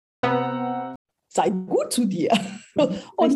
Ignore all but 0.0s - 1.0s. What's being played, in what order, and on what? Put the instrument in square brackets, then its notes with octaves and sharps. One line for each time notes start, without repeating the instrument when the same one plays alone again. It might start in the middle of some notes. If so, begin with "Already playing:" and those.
[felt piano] C3 F#5 [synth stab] B3 [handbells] C5 A#5 E6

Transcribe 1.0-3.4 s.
sei gut zu dir. Und